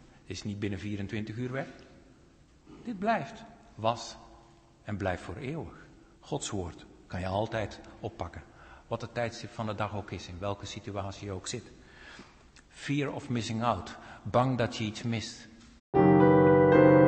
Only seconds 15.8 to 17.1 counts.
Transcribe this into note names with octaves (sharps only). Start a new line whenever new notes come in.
F#1 F#2 D#3 F#3 G4
B4
B4
F#1 F#2 D#3 F#3 C5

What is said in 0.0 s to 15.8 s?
is niet binnen 24 uur weg. Dit blijft, was en blijft voor eeuwig. Gods woord kan je altijd oppakken. Wat het tijdstip van de dag ook is, in welke situatie je ook zit. Fear of missing out. Bang dat je iets mist.